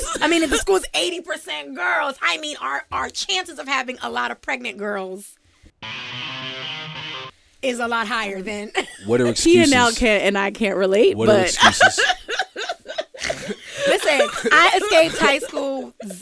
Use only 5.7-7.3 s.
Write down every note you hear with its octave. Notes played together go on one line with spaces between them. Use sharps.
A2
C3
B2
B2
D#3
C3
C3
D#3
C3
D#3
C3